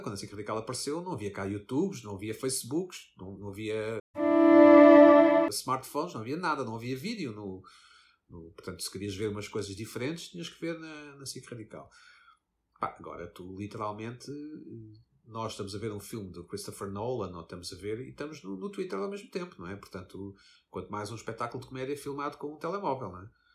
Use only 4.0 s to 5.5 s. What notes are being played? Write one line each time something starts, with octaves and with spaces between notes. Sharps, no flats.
D4 E4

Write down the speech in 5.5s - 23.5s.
smartphones, não havia nada, não havia vídeo. No, no, portanto, se querias ver umas coisas diferentes, tinhas que ver na, na Radical. Pá, agora, tu literalmente, nós estamos a ver um filme do Christopher Nolan, ou estamos a ver, e estamos no, no Twitter ao mesmo tempo, não é? Portanto, quanto mais um espetáculo de comédia filmado com um telemóvel, não é?